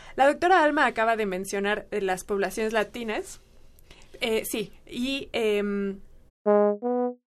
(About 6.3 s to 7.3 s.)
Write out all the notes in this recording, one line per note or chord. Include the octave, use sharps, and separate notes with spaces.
G#3
B3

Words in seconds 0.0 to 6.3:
La doctora Alma acaba de mencionar eh, las poblaciones latinas. Eh, sí, y em,